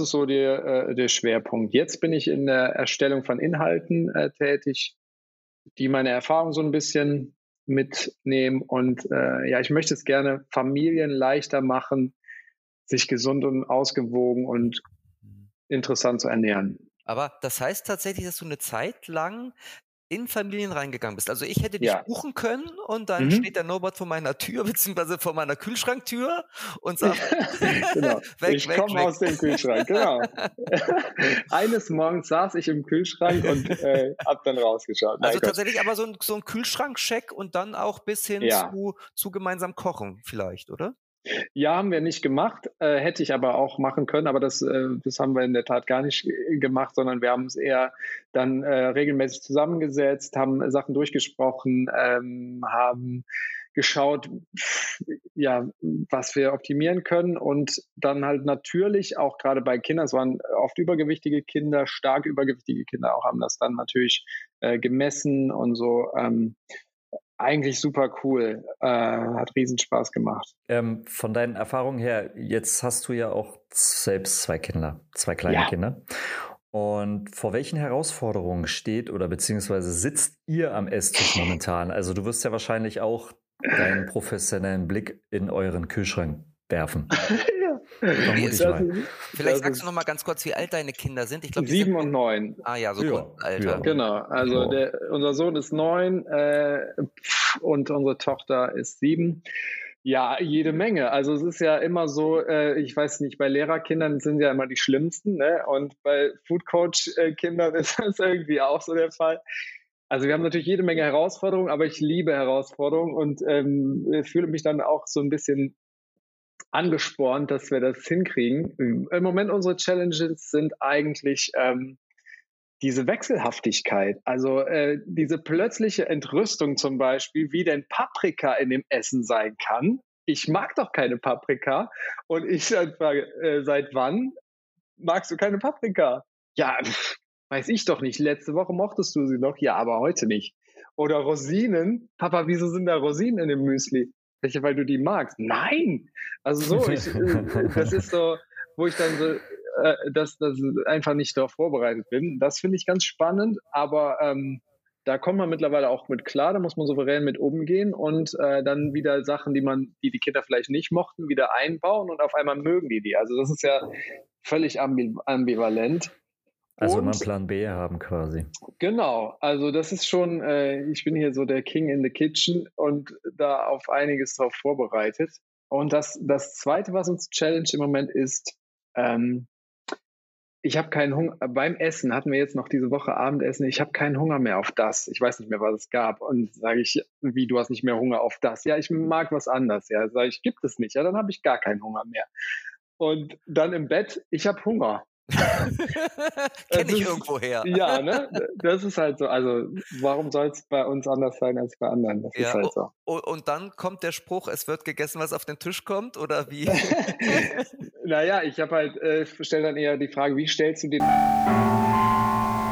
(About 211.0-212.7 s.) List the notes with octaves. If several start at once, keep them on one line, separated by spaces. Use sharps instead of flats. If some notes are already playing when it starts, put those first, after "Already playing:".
Already playing: D3 A3 D4 G5
F#5
A#1 A2 G3 F#5
A5
A5
C6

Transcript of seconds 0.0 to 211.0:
ist so der, äh, der Schwerpunkt. Jetzt bin ich in der Erstellung von Inhalten äh, tätig, die meine Erfahrung so ein bisschen mitnehmen. Und äh, ja, ich möchte es gerne Familien leichter machen, sich gesund und ausgewogen und interessant zu ernähren. Aber das heißt tatsächlich, dass du eine Zeit lang in Familien reingegangen bist. Also ich hätte dich ja. buchen können und dann mhm. steht der Norbert vor meiner Tür beziehungsweise vor meiner Kühlschranktür und sagt, genau. weg, ich komme aus dem Kühlschrank, genau. Eines Morgens saß ich im Kühlschrank und äh, hab dann rausgeschaut. Also tatsächlich aber so ein, so ein Kühlschrankcheck und dann auch bis hin ja. zu, zu gemeinsam kochen vielleicht, oder? Ja, haben wir nicht gemacht, äh, hätte ich aber auch machen können, aber das, äh, das haben wir in der Tat gar nicht gemacht, sondern wir haben es eher dann äh, regelmäßig zusammengesetzt, haben Sachen durchgesprochen, ähm, haben geschaut, ja, was wir optimieren können und dann halt natürlich auch gerade bei Kindern, es waren oft übergewichtige Kinder, stark übergewichtige Kinder auch, haben das dann natürlich äh, gemessen und so. Ähm, eigentlich super cool. Äh, hat riesen Spaß gemacht. Ähm, von deinen Erfahrungen her, jetzt hast du ja auch selbst zwei Kinder, zwei kleine ja. Kinder. Und vor welchen Herausforderungen steht oder beziehungsweise sitzt ihr am Esstisch momentan? Also du wirst ja wahrscheinlich auch deinen professionellen Blick in euren Kühlschrank werfen. Vermutlich mal. Vielleicht sagst du noch mal ganz kurz, wie alt deine Kinder sind. Ich glaube sieben und neun. Ah ja, so ja, Alter. Ja. Genau. Also der, unser Sohn ist neun äh, und unsere Tochter ist sieben. Ja, jede Menge. Also es ist ja immer so, äh, ich weiß nicht, bei Lehrerkindern sind ja immer die schlimmsten, ne? Und bei Foodcoach-Kindern ist das irgendwie auch so der Fall. Also wir haben natürlich jede Menge Herausforderungen, aber ich liebe Herausforderungen und ähm, fühle mich dann auch so ein bisschen angespornt, dass wir das hinkriegen. Im Moment unsere Challenges sind eigentlich ähm, diese Wechselhaftigkeit, also äh, diese plötzliche Entrüstung zum Beispiel, wie denn Paprika in dem Essen sein kann. Ich mag doch keine Paprika und ich frage, äh, seit wann magst du keine Paprika? Ja, weiß ich doch nicht. Letzte Woche mochtest du sie noch, ja, aber heute nicht. Oder Rosinen, Papa, wieso sind da Rosinen in dem Müsli? Welche, weil du die magst? Nein! Also so, ich, äh, das ist so, wo ich dann so, äh, dass das einfach nicht darauf vorbereitet bin. Das finde ich ganz spannend, aber ähm, da kommt man mittlerweile auch mit klar, da muss man souverän mit umgehen und äh, dann wieder Sachen, die man, die die Kinder vielleicht nicht mochten, wieder einbauen und auf einmal mögen die die. Also das ist ja völlig ambivalent. Also und, mal Plan B haben quasi. Genau, also das ist schon, äh, ich bin hier so der King in the Kitchen und da auf einiges drauf vorbereitet. Und das, das Zweite, was uns challenge im Moment ist, ähm, ich habe keinen Hunger, beim Essen hatten wir jetzt noch diese Woche Abendessen, ich habe keinen Hunger mehr auf das. Ich weiß nicht mehr, was es gab. Und sage ich, wie, du hast nicht mehr Hunger auf das? Ja, ich mag was anderes. Ja, sage ich, gibt es nicht. Ja, dann habe ich gar keinen Hunger mehr. Und dann im Bett, ich habe Hunger. Kenne ich irgendwo her. ja, ne? Das ist halt so. Also, warum soll es bei uns anders sein als bei anderen? Das ja, ist halt so. Und dann kommt der Spruch, es wird gegessen, was auf den Tisch kommt, oder wie? naja, ich habe halt, äh, stelle dann eher die Frage, wie stellst du dir